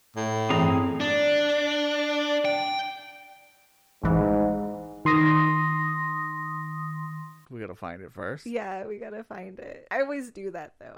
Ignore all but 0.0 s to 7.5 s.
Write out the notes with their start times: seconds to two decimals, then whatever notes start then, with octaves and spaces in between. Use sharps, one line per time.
0.16 A2
0.50 G2 E3 C4 G#4 A#5
1.00 D4
2.45 G5
4.03 A1 G#2 E3
5.05 D#3 C6 D#6 A#6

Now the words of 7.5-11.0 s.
We gotta find it first. Yeah, we gotta find it. I always do that though.